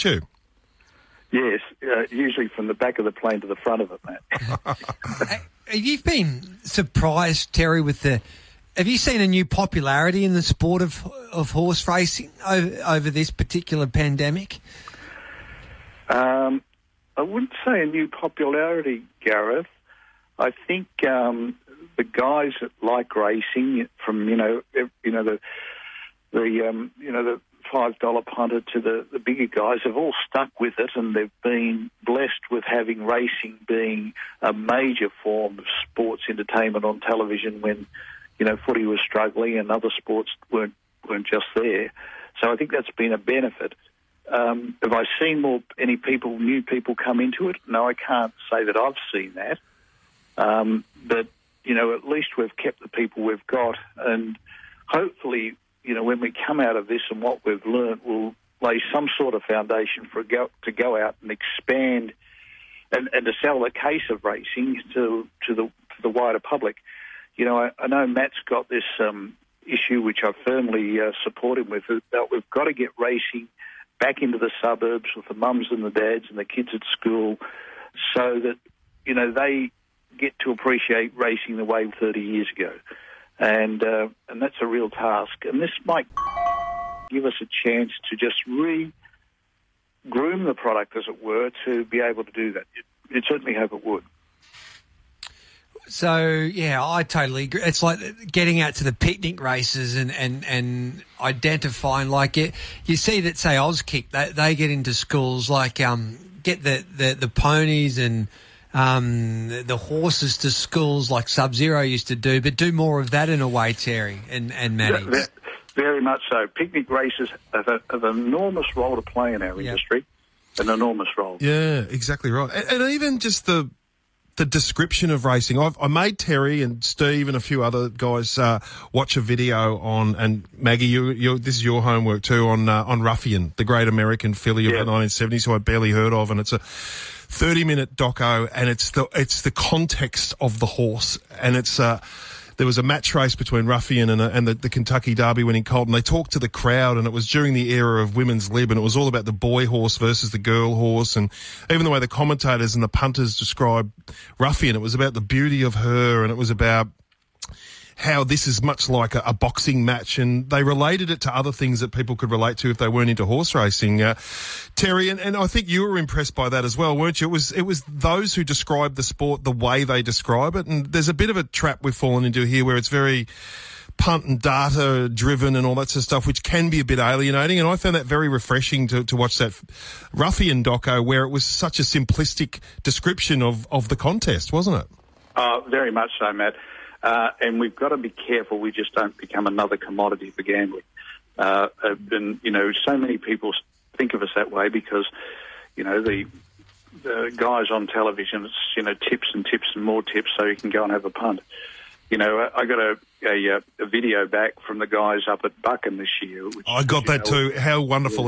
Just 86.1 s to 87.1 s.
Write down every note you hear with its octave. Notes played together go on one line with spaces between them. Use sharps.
C#6
G#5
F5
C#6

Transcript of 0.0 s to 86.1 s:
you? Yes, uh, usually from the back of the plane to the front of it, Matt. You've been surprised, Terry, with the. Have you seen a new popularity in the sport of of horse racing over, over this particular pandemic? Um, I wouldn't say a new popularity, Gareth. I think um, the guys that like racing, from you know, you know the the um, you know the five dollar punter to the the bigger guys, have all stuck with it, and they've been blessed with having racing being a major form of sports entertainment on television when you know footy was struggling and other sports weren't weren't just there. So I think that's been a benefit. Um, have I seen more any people, new people come into it? No, I can't say that I've seen that. Um, but you know, at least we've kept the people we've got, and hopefully, you know, when we come out of this and what we've learned, we'll lay some sort of foundation for go, to go out and expand and, and to sell the case of racing to to the to the wider public. You know, I, I know Matt's got this um, issue, which I firmly uh, support him with, that we've got to get racing back into the suburbs with the mums and the dads and the kids at school, so that you know they get to appreciate racing the way 30 years ago. And uh, and that's a real task. And this might